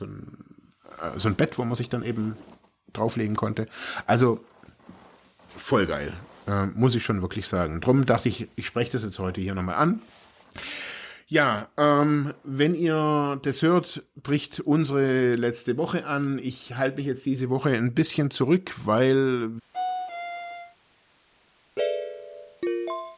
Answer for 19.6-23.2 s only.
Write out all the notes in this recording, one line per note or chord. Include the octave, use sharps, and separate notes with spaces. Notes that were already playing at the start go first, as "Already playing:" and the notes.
F#5
F5
G#4 A4 B4 D5 E5
F4 A#4
E5 C6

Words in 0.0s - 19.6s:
ein, äh, so ein Bett, wo man sich dann eben drauflegen konnte. Also voll geil. Äh, muss ich schon wirklich sagen. Drum dachte ich, ich spreche das jetzt heute hier nochmal an. Ja, ähm, wenn ihr das hört, bricht unsere letzte Woche an. Ich halte mich jetzt diese Woche ein bisschen zurück, weil